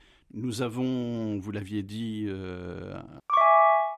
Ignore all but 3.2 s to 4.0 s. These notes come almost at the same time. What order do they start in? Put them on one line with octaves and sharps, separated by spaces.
D6 C#6 E5 G#5